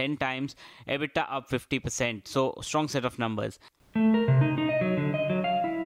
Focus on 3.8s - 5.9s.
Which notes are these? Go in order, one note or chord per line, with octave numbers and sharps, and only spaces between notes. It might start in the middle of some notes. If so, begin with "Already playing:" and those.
A3
A#4
C3
D#4
D#4
D#5
F#3
D3
D#5
F#3
F5
E4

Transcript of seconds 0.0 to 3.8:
10 times, EBITDA up 50%. So, strong set of numbers.